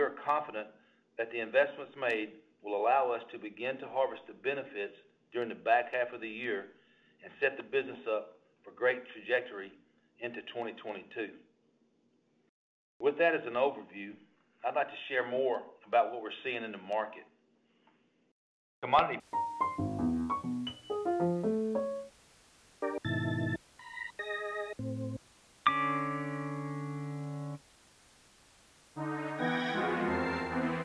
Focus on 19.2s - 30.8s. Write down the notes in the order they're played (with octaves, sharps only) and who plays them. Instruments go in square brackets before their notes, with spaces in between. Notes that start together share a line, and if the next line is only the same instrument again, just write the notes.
[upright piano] A#5
C6
G#1
E2
C#6
B2
F#7
G#4
F4
F3
A3
C#5
[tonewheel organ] D4 G4 A#4 D5
G#2 B2 D#3 E4 A5 A6
A#5 B5
G#4 D#5 A#6
A2 C4
[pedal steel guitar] D3 C#4 D6
[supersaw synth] D3 D#4
E3 B3 F#5 G5 G#6 A#6
F2 G#3 B3 F4 F#4
E2 C4 A#4 A5 C7
E3 B3 C4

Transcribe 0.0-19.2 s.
are confident that the investments made will allow us to begin to harvest the benefits during the back half of the year and set the business up for great trajectory into 2022. With that as an overview, I'd like to share more about what we're seeing in the market. Commodity